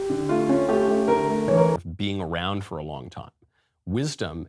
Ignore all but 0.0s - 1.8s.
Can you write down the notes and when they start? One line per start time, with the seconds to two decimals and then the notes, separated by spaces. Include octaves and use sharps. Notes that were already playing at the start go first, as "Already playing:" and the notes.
Already playing: G4
0.10 D3
0.29 A3 F4
0.49 C#4
0.68 A3 G4
0.88 A3
1.08 D3 A#4
1.28 A3
1.48 E3 C#5
1.57 A#4